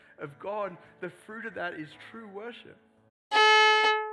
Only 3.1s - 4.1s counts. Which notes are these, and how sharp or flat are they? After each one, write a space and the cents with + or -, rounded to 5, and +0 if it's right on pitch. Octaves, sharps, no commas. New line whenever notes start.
A4 -35